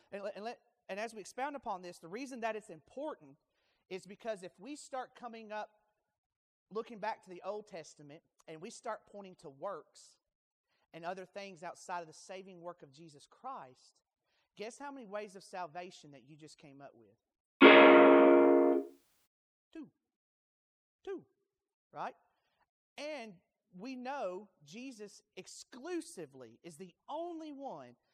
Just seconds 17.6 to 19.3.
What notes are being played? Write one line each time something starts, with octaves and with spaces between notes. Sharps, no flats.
C#4 F4 G#4 A#4 D#5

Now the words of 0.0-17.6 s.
And, and, let, and as we expound upon this, the reason that it's important is because if we start coming up looking back to the Old Testament and we start pointing to works and other things outside of the saving work of Jesus Christ, guess how many ways of salvation that you just came up with?